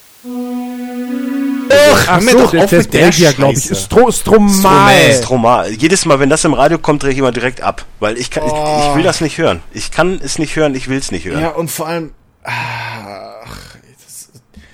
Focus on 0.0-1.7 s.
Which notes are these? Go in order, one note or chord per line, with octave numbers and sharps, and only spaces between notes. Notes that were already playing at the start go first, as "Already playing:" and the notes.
B3
C#4